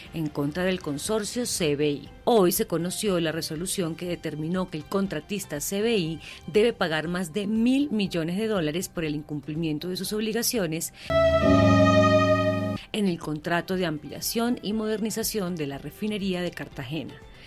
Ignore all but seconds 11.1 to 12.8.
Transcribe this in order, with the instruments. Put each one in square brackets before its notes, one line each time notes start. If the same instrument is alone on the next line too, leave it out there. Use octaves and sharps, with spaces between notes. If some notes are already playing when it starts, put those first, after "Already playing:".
Already playing: [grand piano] E2 C#3 G#3 C#4 [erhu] E5
[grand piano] G#2 F#3 C#4 F#4 [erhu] D#5